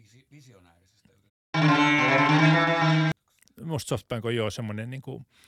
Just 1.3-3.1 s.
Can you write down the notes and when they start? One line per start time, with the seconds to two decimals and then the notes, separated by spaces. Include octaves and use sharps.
1.54 D#3
1.62 D3
1.68 C#3
1.75 D3
1.98 B2
2.08 C3
2.18 C#3
2.29 D3
2.38 D#3
2.53 E3
2.67 E3
2.81 D#3